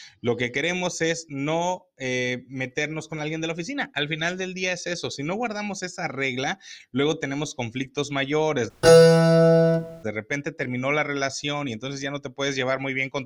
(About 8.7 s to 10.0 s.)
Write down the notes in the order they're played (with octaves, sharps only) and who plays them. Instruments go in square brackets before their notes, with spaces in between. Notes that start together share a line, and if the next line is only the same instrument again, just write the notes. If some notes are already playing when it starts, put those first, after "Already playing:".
[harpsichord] E3 E4